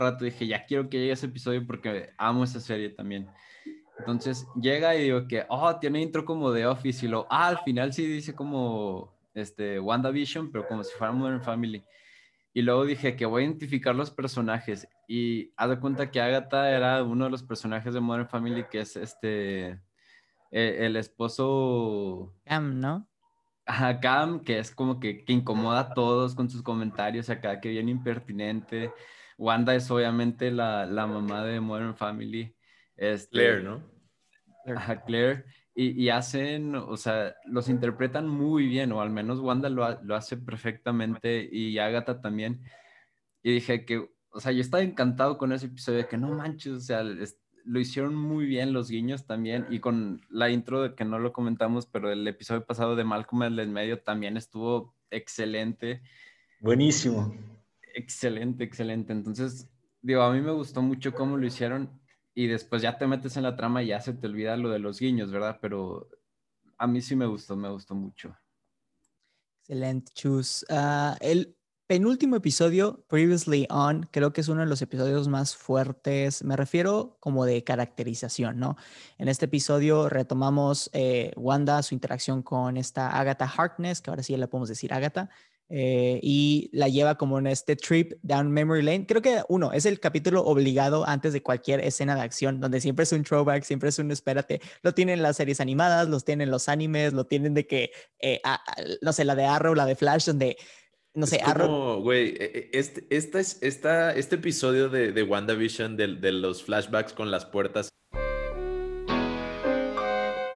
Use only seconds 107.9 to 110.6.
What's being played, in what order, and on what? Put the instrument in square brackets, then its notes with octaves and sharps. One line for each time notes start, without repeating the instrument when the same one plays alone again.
[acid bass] D1 [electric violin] C5 D5
[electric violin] F#4
[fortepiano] E2 C#5 C#6 [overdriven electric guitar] G#3 [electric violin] B4
[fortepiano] C4 D4 C5
[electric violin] C5 F#5 [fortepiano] D6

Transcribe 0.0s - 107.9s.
rato dije, ya quiero que llegue ese episodio porque amo esa serie también. Entonces llega y digo que, oh, tiene intro como de Office y lo, ah, al final sí dice como, este, WandaVision, pero como si fuera Modern Family. Y luego dije que voy a identificar los personajes y haz de cuenta que Agatha era uno de los personajes de Modern Family que es este, e, el esposo... Cam, ¿no? a Cam, que es como que, que, incomoda a todos con sus comentarios acá, que bien impertinente. Wanda es obviamente la, la mamá de Modern Family. Este, Claire, ¿no? Ajá, Claire. Y, y, hacen, o sea, los interpretan muy bien, o al menos Wanda lo, lo hace perfectamente y Agatha también. Y dije que, o sea, yo estaba encantado con ese episodio de que no manches, o sea, lo hicieron muy bien los guiños también y con la intro de que no lo comentamos, pero el episodio pasado de Malcolm el en medio también estuvo excelente. Buenísimo. Excelente, excelente. Entonces, digo, a mí me gustó mucho cómo lo hicieron y después ya te metes en la trama y ya se te olvida lo de los guiños, ¿verdad? Pero a mí sí me gustó, me gustó mucho. Excelente, Chus. Ah, el penúltimo episodio, Previously On, creo que es uno de los episodios más fuertes. Me refiero como de caracterización, ¿no? En este episodio retomamos eh, Wanda, su interacción con esta Agatha Harkness, que ahora sí le podemos decir Agatha. Eh, y la lleva como en este trip down memory lane. Creo que uno es el capítulo obligado antes de cualquier escena de acción, donde siempre es un throwback, siempre es un espérate. Lo tienen las series animadas, los tienen los animes, lo tienen de que, eh, no sé, la de Arrow, la de Flash, donde no sé, como, güey, e, e, este, esta es, esta, este episodio de, de WandaVision de, de, los flashbacks con las puertas